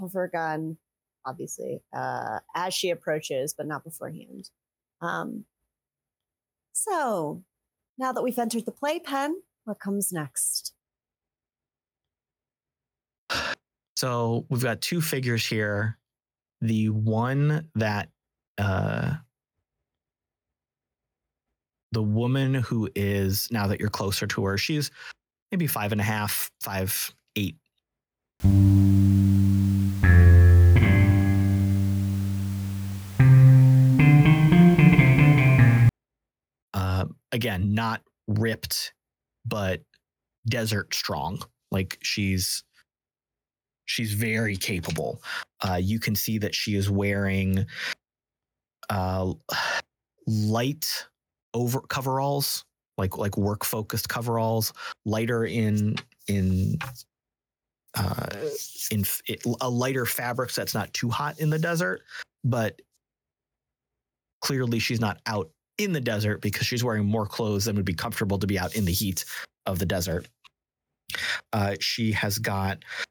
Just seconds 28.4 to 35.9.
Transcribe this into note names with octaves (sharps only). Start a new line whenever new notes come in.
G2
F2
G#2
G2
C3
D3
D#3
F3
D3
D3
C3
D3
C3
A#2